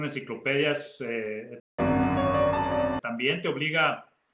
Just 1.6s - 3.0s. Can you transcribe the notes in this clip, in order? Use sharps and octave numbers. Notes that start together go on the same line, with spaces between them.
G#1 F#2 D3 D5
C#5
D5
A5
D5